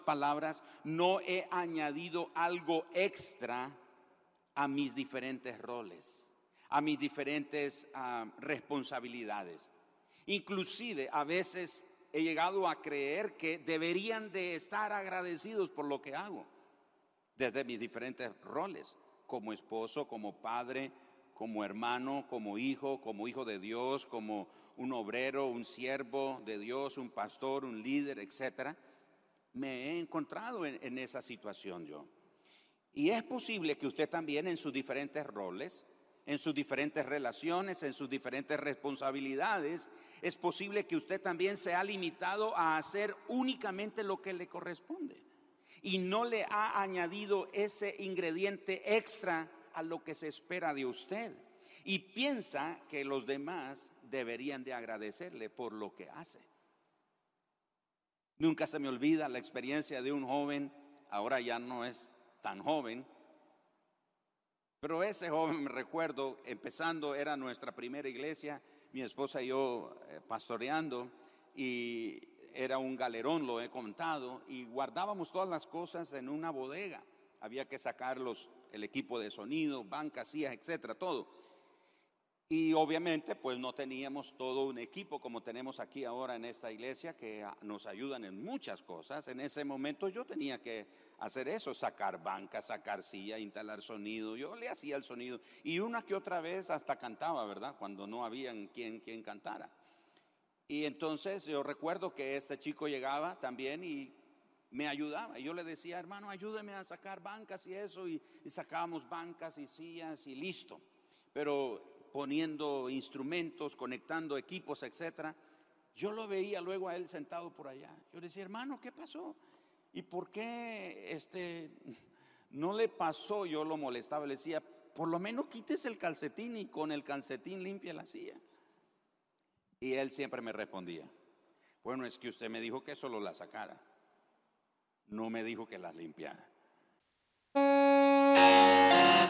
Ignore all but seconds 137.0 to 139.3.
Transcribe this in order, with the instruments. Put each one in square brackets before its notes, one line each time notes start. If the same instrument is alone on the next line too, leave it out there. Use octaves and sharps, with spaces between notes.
[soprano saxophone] C#4
[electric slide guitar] A#4 G#5
F#3 F4 F5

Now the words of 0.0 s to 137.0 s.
palabras, no he añadido algo extra a mis diferentes roles, a mis diferentes ah, responsabilidades. Inclusive a veces he llegado a creer que deberían de estar agradecidos por lo que hago, desde mis diferentes roles, como esposo, como padre, como hermano, como hijo, como hijo de Dios, como un obrero, un siervo de Dios, un pastor, un líder, etcétera, me he encontrado en, en esa situación yo. Y es posible que usted también en sus diferentes roles, en sus diferentes relaciones, en sus diferentes responsabilidades, es posible que usted también se ha limitado a hacer únicamente lo que le corresponde y no le ha añadido ese ingrediente extra a lo que se espera de usted y piensa que los demás deberían de agradecerle por lo que hace. Nunca se me olvida la experiencia de un joven, ahora ya no es tan joven, pero ese joven, me recuerdo, empezando, era nuestra primera iglesia, mi esposa y yo eh, pastoreando, y era un galerón, lo he contado, y guardábamos todas las cosas en una bodega. Había que sacar los el equipo de sonido, bancas, sillas, etcétera, todo. Y obviamente pues no teníamos todo un equipo como tenemos aquí ahora en esta iglesia que nos ayudan en muchas cosas. En ese momento yo tenía que hacer eso, sacar bancas, sacar silla, instalar sonido. Yo le hacía el sonido y una que otra vez hasta cantaba, ¿verdad? Cuando no había quien, quien cantara. Y entonces yo recuerdo que este chico llegaba también y me ayudaba. Yo le decía, hermano, ayúdeme a sacar bancas y eso, y, sacábamos bancas y sillas y listo. Pero poniendo instrumentos, conectando equipos, etcétera, yo lo veía luego a él sentado por allá. Yo le decía, hermano, ¿qué pasó? ¿Y por qué este no le pasó? Yo lo molestaba, le decía, por lo menos quites el calcetín y con el calcetín limpia la silla. Y él siempre me respondía, bueno, es que usted me dijo que solo la sacara no me dijo que las limpiara.